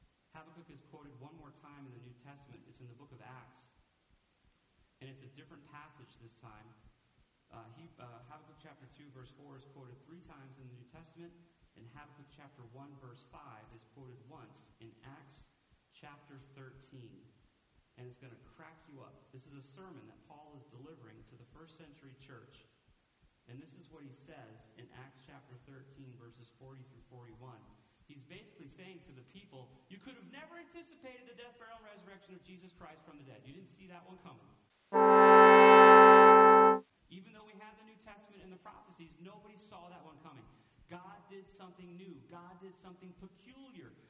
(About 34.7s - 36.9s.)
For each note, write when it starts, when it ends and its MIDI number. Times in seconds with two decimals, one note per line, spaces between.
34.94 36.75 55
34.94 36.75 60
34.94 36.75 69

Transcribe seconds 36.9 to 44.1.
Even though we have the New Testament and the prophecies, nobody saw that one coming. God did something new. God did something peculiar.